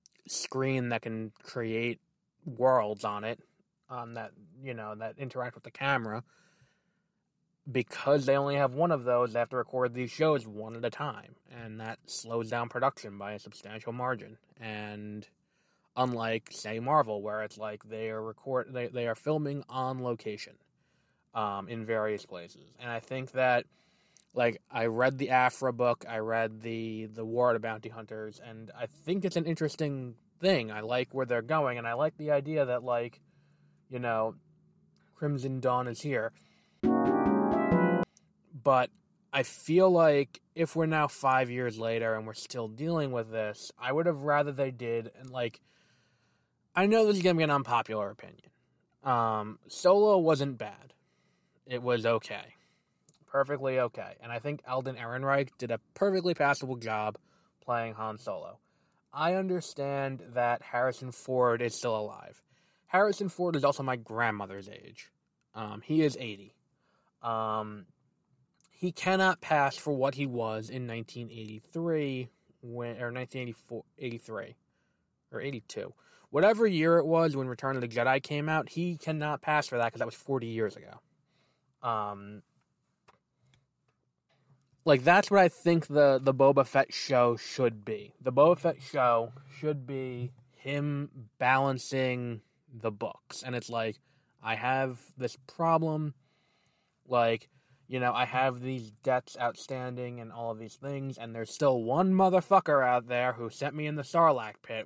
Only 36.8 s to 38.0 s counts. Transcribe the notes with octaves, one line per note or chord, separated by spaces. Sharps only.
A#3 C#4 D#4 F#4
D4 D#4 F4 G4
G#3 C#4
F4 E5
F3 F#3 B4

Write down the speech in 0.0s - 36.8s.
screen that can create worlds on it, um, that you know that interact with the camera. Because they only have one of those, they have to record these shows one at a time, and that slows down production by a substantial margin. And unlike, say, Marvel, where it's like they are record they, they are filming on location um, in various places. And I think that, like, I read the Aphra book, I read the the War of Bounty Hunters, and I think it's an interesting thing. I like where they're going, and I like the idea that, like, you know, Crimson Dawn is here.